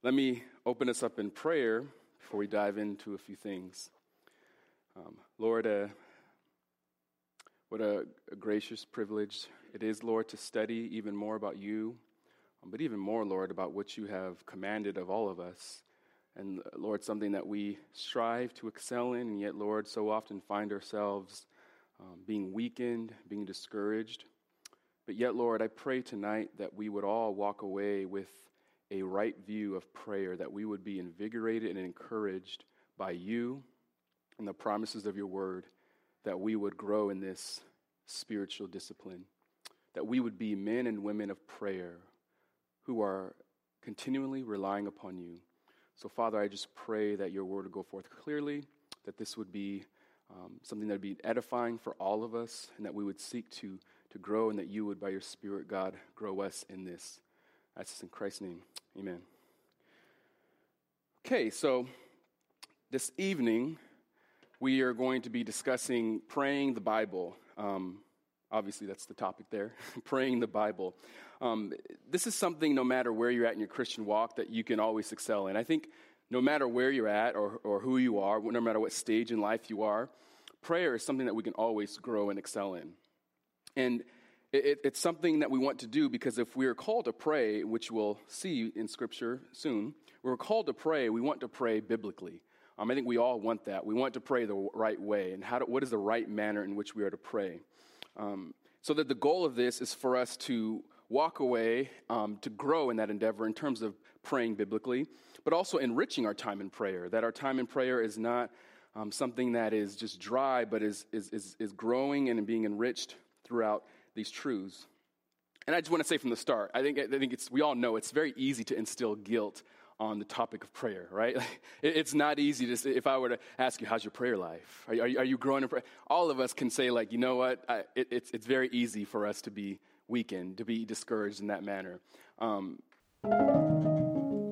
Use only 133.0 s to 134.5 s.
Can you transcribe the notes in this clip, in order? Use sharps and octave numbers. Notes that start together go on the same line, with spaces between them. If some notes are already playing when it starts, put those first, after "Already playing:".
G#3 E5
F5
C#4 E5
D5
D#3 D#5
D#3
D#3 D#5
D#3
C#4
G#3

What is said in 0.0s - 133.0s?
Let me open us up in prayer before we dive into a few things. Um, Lord, uh, what a, a, gracious privilege it is, Lord, to study even more about you, um, but even more, Lord, about what you have commanded of all of us. And uh, Lord, something that we strive to excel in, and yet, Lord, so often find ourselves um, being weakened, being discouraged. But yet, Lord, I pray tonight that we would all walk away with a right view of prayer, that we would be invigorated and encouraged by you and the promises of your word, that we would grow in this spiritual discipline, that we would be men and women of prayer who are continually relying upon you. So, Father, I just pray that your word would go forth clearly, that this would be um, something that would be edifying for all of us, and that we would seek to, to grow, and that you would, by your Spirit, God, grow us in this. That's in Christ's name. Amen. Okay, so this evening we are going to be discussing praying the Bible. Um, obviously, that's the topic there praying the Bible. Um, this is something, no matter where you're at in your Christian walk, that you can always excel in. I think no matter where you're at or, or who you are, no matter what stage in life you are, prayer is something that we can always grow and excel in. And it, it's something that we want to do because if we are called to pray, which we'll see in Scripture soon, we're called to pray, we want to pray biblically. Um, I think we all want that. We want to pray the right way. And how what is the right manner in which we are to pray? Um, so that the goal of this is for us to walk away um, to grow in that endeavor in terms of praying biblically, but also enriching our time in prayer. That our time in prayer is not um, something that is just dry, but is, is, is, is growing and being enriched throughout these truths. And I just want to say from the start, I think, I think it's, we all know it's very easy to instill guilt on the topic of prayer, right? it's not easy to say, if I were to ask you, how's your prayer life? Are, are, are you growing in prayer? All of us can say, like, you know what? I, it, it's, it's very easy for us to be weakened, to be discouraged in that manner. Um,